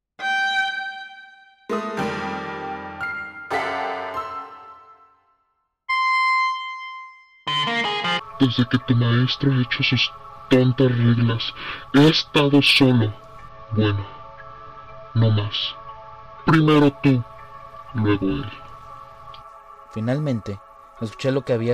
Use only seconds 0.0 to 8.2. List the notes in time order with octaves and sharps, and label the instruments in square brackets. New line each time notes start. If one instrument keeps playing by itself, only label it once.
[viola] G5
[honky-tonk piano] G#3 A3 D#6
F2 D#3 G3
F6 C7
F#2 G4 A4 F5 F#5 B6
C6 E6
[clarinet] C6
[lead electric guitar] D3
A#3
G#4
F3